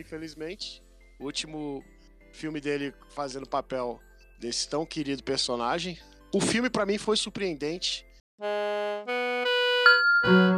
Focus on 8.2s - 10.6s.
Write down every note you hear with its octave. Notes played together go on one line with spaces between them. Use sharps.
G#3
B3
B4
F6
F#3 B4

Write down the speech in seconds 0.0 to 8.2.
Infelizmente. O último filme dele fazendo papel desse tão querido personagem. O filme para mim foi surpreendente.